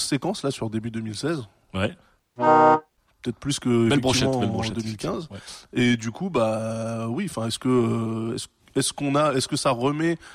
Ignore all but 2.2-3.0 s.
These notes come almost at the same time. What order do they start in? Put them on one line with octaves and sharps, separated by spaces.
B2 D#4 D#3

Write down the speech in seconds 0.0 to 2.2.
séquence là sur début 2016, Ouais.